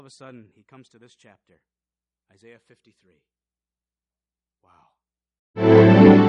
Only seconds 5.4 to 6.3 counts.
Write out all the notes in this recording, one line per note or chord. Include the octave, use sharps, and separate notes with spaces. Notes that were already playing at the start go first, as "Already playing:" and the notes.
A2 F#3 C4 E4 A4
G3 D4 F#4 A4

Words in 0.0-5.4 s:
of a sudden, he comes to this chapter, Isaiah 53. Wow.